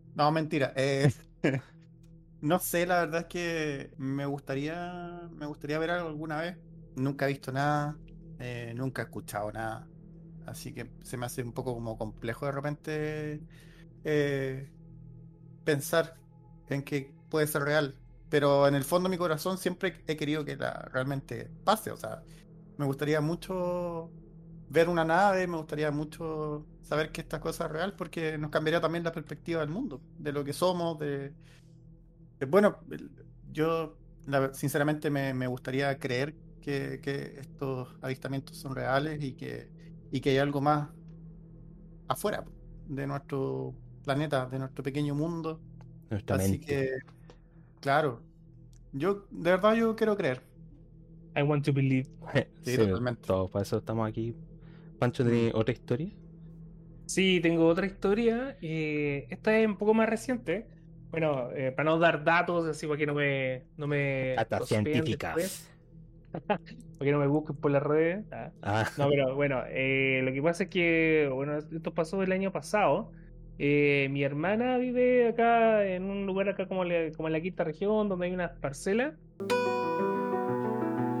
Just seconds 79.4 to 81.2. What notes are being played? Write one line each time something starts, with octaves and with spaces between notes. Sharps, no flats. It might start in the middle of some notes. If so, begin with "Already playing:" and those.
Already playing: A2 G3
B3 B4
F#4
E3
G3
B3
F#4
B2
A3
E4
B2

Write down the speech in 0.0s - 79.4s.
No, mentira. eh, no sé, la verdad es que me gustaría, me gustaría ver algo alguna vez. Nunca he visto nada, eh, nunca he escuchado nada. Así que se me hace un poco como complejo de repente eh, pensar en que puede ser real. Pero en el fondo de mi corazón siempre he querido que la realmente pase. O sea, me gustaría mucho ver una nave, me gustaría mucho saber que esta cosa es real, porque nos cambiaría también la perspectiva del mundo, de lo que somos, de... de- bueno, yo la- sinceramente me, me gustaría creer que, que estos avistamientos son reales y que, y que hay algo más afuera de nuestro planeta, de nuestro pequeño mundo. Así que, claro, yo de verdad yo quiero creer. I want to believe. Sí, totalmente. Todos, para eso estamos aquí. Pancho, ¿tiene otra historia? Sí, tengo otra historia. eh, esta es un poco más reciente. Bueno, eh, para no dar datos, así para que no me. No me científicas. después, para que no me busquen por las redes. ah. Ah, No, pero bueno, eh, lo que pasa es que, bueno, esto pasó el año pasado. Eh, mi hermana vive acá en un lugar acá como, en la quinta región, donde hay unas parcelas